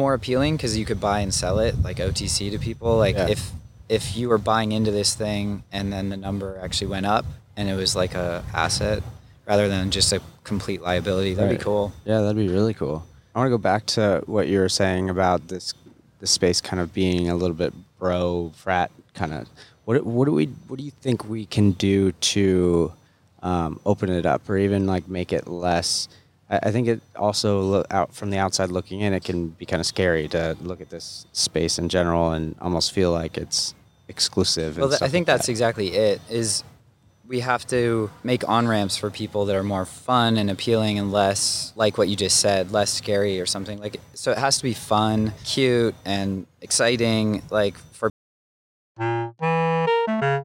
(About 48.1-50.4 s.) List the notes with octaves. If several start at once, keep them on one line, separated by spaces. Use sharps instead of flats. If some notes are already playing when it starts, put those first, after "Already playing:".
A#2
E3
A#4
A3
C#3